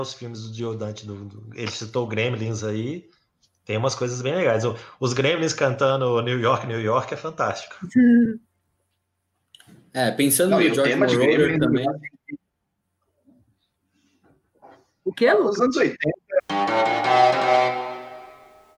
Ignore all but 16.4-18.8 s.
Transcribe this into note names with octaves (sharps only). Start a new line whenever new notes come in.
G2
A2
A#2
B2
C3
B2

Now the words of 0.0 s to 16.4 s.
Os filmes do Joe Dante, do, do, ele citou Gremlins aí, tem umas coisas bem legais. Os Gremlins cantando New York, New York é fantástico. É, pensando Não, no George Moroder também. O que é, Nos anos 80,